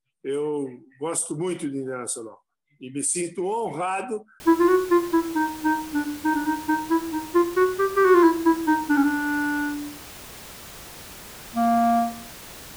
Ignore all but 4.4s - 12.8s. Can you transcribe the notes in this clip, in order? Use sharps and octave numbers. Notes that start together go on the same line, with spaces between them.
E4
F4
F#4
F4
E4
D#4
D#4
D4
D#4
D4
D#4
D#4
E4
D#4
F4
F#4
G4
G4
F#4
F4
E4
E4
D#4
D4
C#4
D4
A#3